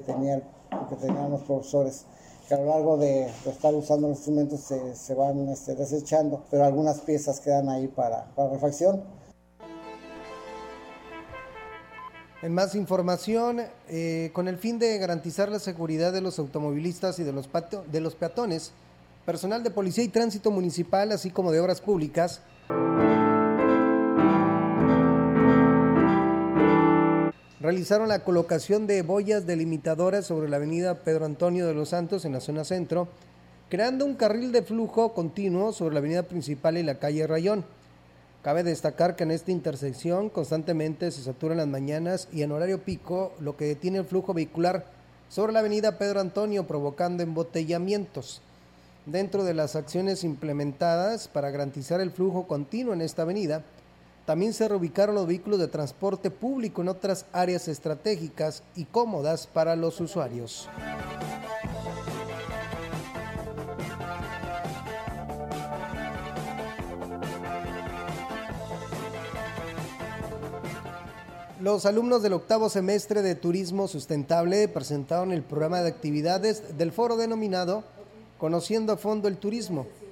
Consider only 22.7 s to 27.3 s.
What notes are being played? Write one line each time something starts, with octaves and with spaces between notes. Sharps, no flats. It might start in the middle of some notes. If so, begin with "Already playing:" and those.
Already playing: C3 E3 C4 A4 D5
A2 A3 D4 A4 E5
A3 C4 E4 C5
A2 E3 G3
E2 C3 A3
E2 C3 A3
G3 E4 G4
E3 G3 D4 A4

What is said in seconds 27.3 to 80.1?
realizaron la colocación de boyas delimitadoras sobre la avenida Pedro Antonio de los Santos en la zona centro, creando un carril de flujo continuo sobre la avenida principal y la calle Rayón. Cabe destacar que en esta intersección constantemente se satura en las mañanas y en horario pico, lo que detiene el flujo vehicular sobre la avenida Pedro Antonio, provocando embotellamientos. Dentro de las acciones implementadas para garantizar el flujo continuo en esta avenida, También se reubicaron los vehículos de transporte público en otras áreas estratégicas y cómodas para los usuarios. Los alumnos del octavo semestre de Turismo Sustentable presentaron el programa de actividades del foro denominado Conociendo a fondo el turismo,